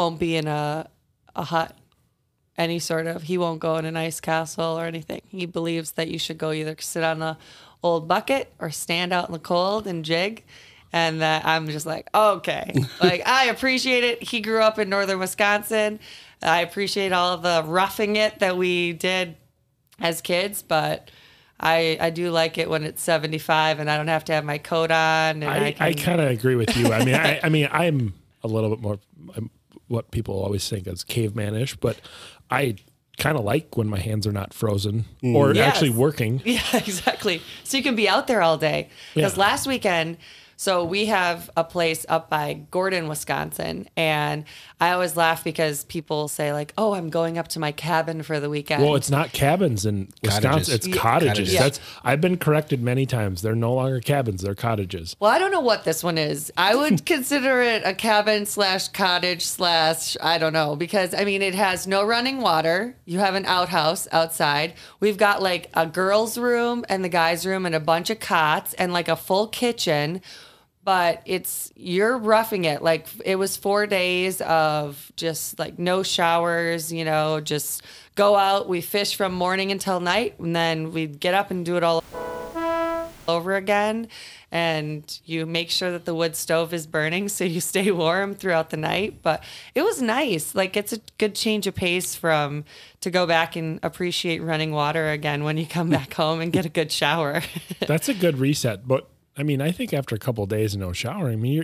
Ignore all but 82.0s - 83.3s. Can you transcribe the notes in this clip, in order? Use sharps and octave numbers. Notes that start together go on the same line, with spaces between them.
A#2 D#3 A3 C#4 B4
E4